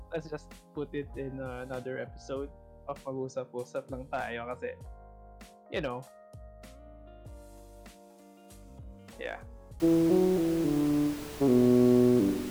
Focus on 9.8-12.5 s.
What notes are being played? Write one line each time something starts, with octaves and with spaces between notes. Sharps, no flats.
E3
F#3
E3
D3
C#3
B2
G2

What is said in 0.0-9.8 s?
let's just put it in uh, another episode of mag-usap-usap lang tayo kasi you know yeah.